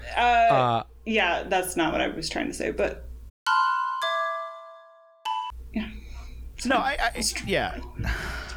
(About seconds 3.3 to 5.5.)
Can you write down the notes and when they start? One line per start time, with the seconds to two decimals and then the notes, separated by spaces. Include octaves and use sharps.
3.46 A5 B5 C6 F6 F#6
4.02 E5 D6 G#6
5.25 A5 B5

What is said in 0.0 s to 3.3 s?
uh, Uh, yeah that's not what i was trying to say but